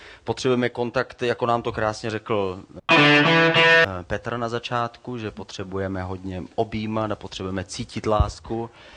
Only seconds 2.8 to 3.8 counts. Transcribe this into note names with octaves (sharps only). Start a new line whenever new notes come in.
E3
D3
E3
E3